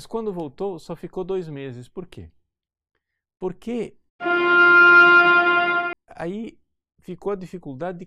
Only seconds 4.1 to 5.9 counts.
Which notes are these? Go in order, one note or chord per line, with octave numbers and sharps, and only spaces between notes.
F4 F5